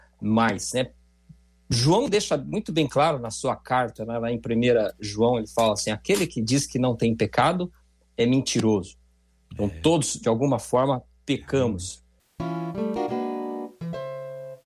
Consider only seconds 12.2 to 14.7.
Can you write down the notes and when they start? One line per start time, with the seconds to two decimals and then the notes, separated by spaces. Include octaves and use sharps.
12.40 E3 C#4 E4 F4
12.75 G3 A3
12.96 D4 F4 F#4 A#4
13.08 G#3 A#3 D4 F#4 B4
13.81 E3
13.93 C#3 C5 E5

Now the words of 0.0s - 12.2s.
mais. Né? João deixa muito bem claro na sua carta, né, lá em 1 João, ele fala assim: aquele que diz que não tem pecado é mentiroso. Então, é. todos, de alguma forma, pecamos.